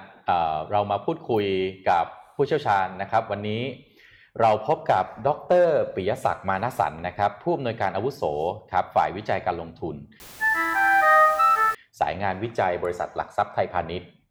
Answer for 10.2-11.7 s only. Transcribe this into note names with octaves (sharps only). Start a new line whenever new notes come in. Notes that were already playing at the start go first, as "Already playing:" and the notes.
A5
E4
G5
D#5
E6
A4